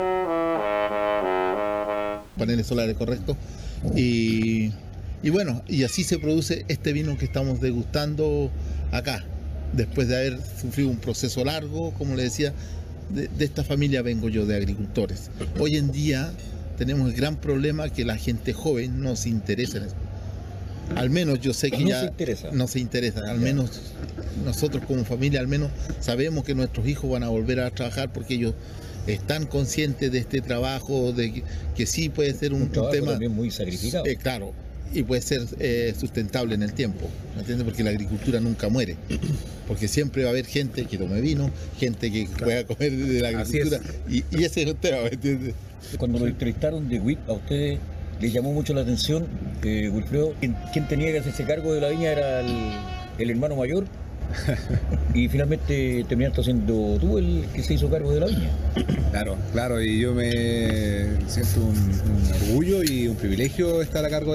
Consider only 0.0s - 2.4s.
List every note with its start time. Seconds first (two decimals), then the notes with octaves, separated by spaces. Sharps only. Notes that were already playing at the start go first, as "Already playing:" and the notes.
Already playing: F#3
0.26 E3
0.58 G#2
0.90 G#2
1.22 F#2
1.54 G#2
1.85 G#2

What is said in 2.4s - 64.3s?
paneles solares, correcto. Y, bueno, y así se produce este vino que estamos degustando acá, después de haber sufrido un proceso largo, como le decía, de, esta familia vengo yo, de agricultores. Hoy en día tenemos el gran problema que la gente joven no se interesa en eso. Al menos yo sé que no ya se interesa. no se interesa, al menos nosotros como familia al menos sabemos que nuestros hijos van a volver a trabajar porque ellos están conscientes de este trabajo, de que, sí puede ser un, tema también muy sacrificado. Eh, claro, y puede ser eh, sustentable en el tiempo, ¿me entiendes? Porque la agricultura nunca muere, porque siempre va a haber gente que tome vino, gente que pueda comer de la agricultura, y, ese es el tema, ¿me entiendes? Cuando lo entrevistaron de WIP, a ustedes les llamó mucho la atención, eh, Wilfredo, ¿quién, tenía que hacerse cargo de la viña era el hermano mayor y finalmente terminaste siendo tú el que se hizo cargo de la viña. Claro, claro, y yo me siento un, orgullo y un privilegio estar a cargo